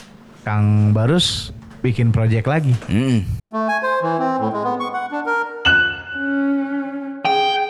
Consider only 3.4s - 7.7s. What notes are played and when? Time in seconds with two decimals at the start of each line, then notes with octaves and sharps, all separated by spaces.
3.53 A3
3.68 G#5
3.83 C5
4.02 E3
4.19 C4
4.39 A2
4.53 G#3
4.64 B3
4.80 C#6
4.94 F#5
5.11 D4
5.26 A#4
5.65 F#6 E7 F#7
6.17 C#4
7.25 G#4 G5